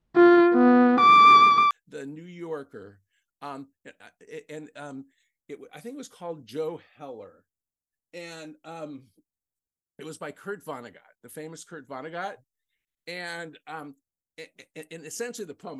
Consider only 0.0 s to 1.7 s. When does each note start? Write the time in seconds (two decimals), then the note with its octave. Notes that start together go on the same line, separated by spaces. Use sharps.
0.16 F4
0.54 B3
1.01 D6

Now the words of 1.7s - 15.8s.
the New Yorker, um, and, and um, it I think it was called Joe Heller, and um, it was by Kurt Vonnegut, the famous Kurt Vonnegut, and um, and essentially the poem.